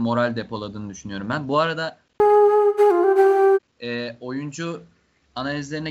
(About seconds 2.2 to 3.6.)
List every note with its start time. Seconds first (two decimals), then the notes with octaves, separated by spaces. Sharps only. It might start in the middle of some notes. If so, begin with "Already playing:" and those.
Already playing: G#4
2.78 G#4
2.91 F4
3.04 G4
3.16 G4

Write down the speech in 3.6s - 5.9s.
e, oyuncu analizlerine